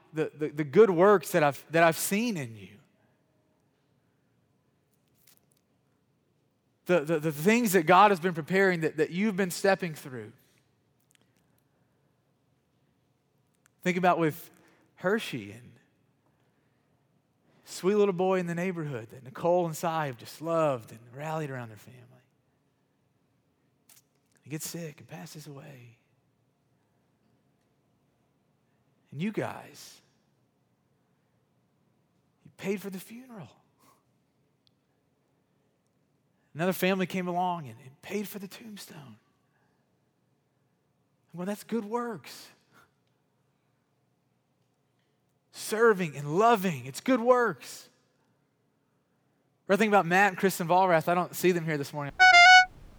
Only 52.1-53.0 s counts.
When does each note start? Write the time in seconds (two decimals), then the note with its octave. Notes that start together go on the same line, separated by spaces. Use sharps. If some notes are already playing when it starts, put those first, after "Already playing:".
52.20 F#5
52.33 F5
52.46 F#5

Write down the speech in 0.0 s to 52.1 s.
the, the, good works that I've, that I've seen in you. the, the, the things that God has been preparing that, that you've been stepping through. Think about with Hershey and sweet little boy in the neighborhood that Nicole and Cy have just loved and rallied around their family. He gets sick and passes away. And you guys, paid for the funeral. Another family came along and, and paid for the tombstone. Well, that's good works. Serving and loving, it's good works. Think about Matt and Kristen Volrath. I don't see them here this morning.